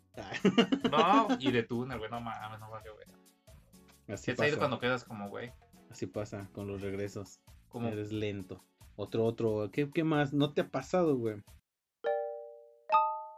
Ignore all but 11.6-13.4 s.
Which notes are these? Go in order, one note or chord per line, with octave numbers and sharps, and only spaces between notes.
A#4 D5 G5
D#5 A5 D#6